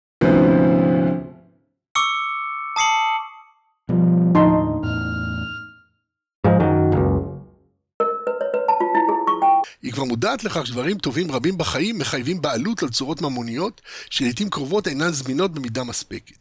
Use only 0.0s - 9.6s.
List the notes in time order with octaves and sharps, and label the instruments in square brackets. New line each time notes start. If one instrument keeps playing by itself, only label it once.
[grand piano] D2 G#2 C3 F3 B3 C#4
[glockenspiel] C#6 D6 E6 C#7
A5 D#6 C7 C#7 F#7
[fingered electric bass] B2 G3 [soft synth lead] F3
[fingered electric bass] D#2 A2 D3 [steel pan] D#4 A5 C6
[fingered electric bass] E2 A2 [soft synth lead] F6
[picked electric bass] G#2 F3 G#3
F#2 D#3 F#3
F#1 C#2
[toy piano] A#4
B4
C#5
B4
A5
F4
E4
G#4
C#6
G5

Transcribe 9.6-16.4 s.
היא כבר מודעת לכך שדברים טובים רבים בחיים מחייבים בעלות על צורות ממוניות, שלעיתים קרובות אינן זמינות במידה מספקת.